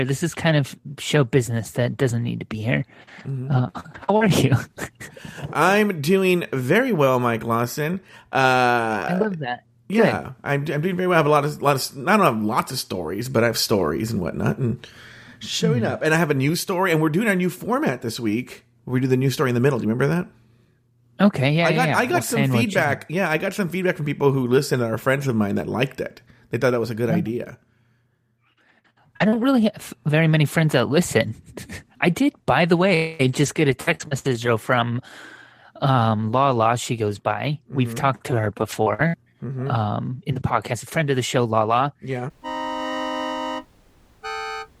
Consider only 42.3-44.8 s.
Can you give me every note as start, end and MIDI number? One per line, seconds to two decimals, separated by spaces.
42.44 43.58 60
42.44 43.58 63
42.44 43.58 82
42.44 43.58 83
44.24 44.62 69
44.24 44.62 79
44.24 44.62 87
44.24 44.62 90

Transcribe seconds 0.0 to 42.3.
This is kind of show business that doesn't need to be here. Mm-hmm. Uh, how are you? I'm doing very well, Mike Lawson. Uh, I love that. Yeah, I'm, I'm doing very well. I have a lot of lot of I don't have lots of stories, but I have stories and whatnot, and showing Mm-hmm. up. And I have a new story, and we're doing our new format this week. We do the new story in the middle. Do you remember that? Okay, yeah, I got yeah. I got We'll some feedback. Yeah, I got some feedback from people who listened that are friends of mine that liked it. They thought that was a good idea. I don't really have very many friends that listen. I did, by the way, just get a text message from um, Lala. She goes by. Mm-hmm. We've talked to her before um, in the podcast. A friend of the show, Lala. Yeah.